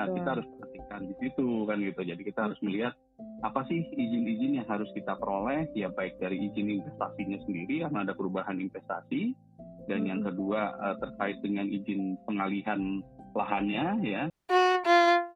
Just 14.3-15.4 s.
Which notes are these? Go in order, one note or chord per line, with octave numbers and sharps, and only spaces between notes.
F#4
F4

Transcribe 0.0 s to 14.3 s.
Uh, kita harus perhatikan di situ kan gitu. Jadi kita harus melihat apa sih izin-izin yang harus kita peroleh, ya baik dari izin investasinya sendiri karena ada perubahan investasi, dan hmm. yang kedua uh, terkait dengan izin pengalihan lahannya ya.